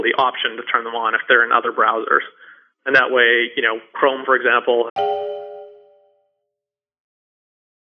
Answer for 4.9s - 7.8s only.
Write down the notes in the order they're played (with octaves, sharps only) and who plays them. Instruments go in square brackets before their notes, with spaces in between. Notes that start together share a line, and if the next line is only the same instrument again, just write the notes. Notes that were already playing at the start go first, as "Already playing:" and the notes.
[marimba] G#4 D5 F5 G5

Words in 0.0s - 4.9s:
the option to turn them on if they're in other browsers. And that way, you know, Chrome, for example,